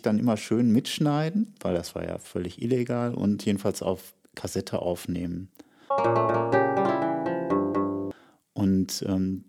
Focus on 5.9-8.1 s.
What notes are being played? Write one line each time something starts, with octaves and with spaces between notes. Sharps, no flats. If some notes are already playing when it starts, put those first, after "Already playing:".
Already playing: C#4
A#3
A#2
A3
A#2
A#3
C#3 G4
G3
E4 F4
E3
F3
G2
G2